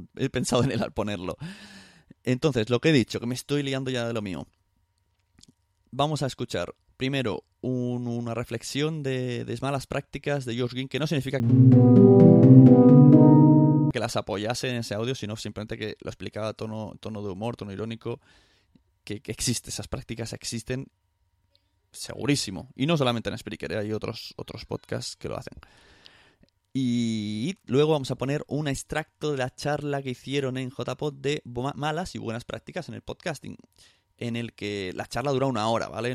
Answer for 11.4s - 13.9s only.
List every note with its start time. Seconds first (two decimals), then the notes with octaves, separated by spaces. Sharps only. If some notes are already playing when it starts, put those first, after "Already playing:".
Already playing: A#2
11.49 C3
11.72 B3
11.96 G3
12.20 E3
12.43 C3
12.66 B3
12.89 D3
13.12 D#4